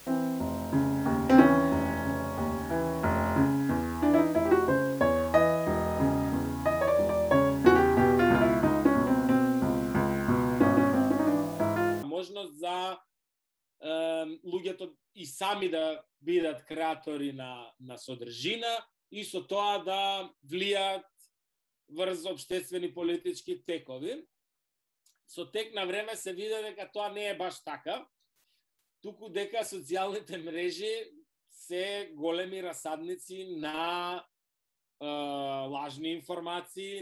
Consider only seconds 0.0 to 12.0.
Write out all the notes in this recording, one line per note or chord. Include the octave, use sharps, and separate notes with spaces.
E3 C4
F1
C#3
D#2
C4
E3 C#4
F1
C#3
D#2
E3
F1
C#3
E2
E3 D4
E4
D#4
F1 E4
G4
F#4
C#3 C5
E2 C#5
E3 D#5
E1
C#3
E2
E3 D#5
C#5
D5
E1
D5
C#3 C#5
E2 F#4
G4
B2 G4
F4
C#2 F4
E4
C#2 D#4
C#4
B2
C4
B2 C4
C#2
C#2
B2
G#1 C#4
C#4
G#1 C4
C#4
D#4
E3 D4
G#2 E4
F4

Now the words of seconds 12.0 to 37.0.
можност за е, луѓето и сами да бидат креатори на, на содржина и со тоа да влијат врз обштествени политички текови. Со тек на време се виде дека тоа не е баш така, туку дека социјалните мрежи се големи расадници на лажни информации,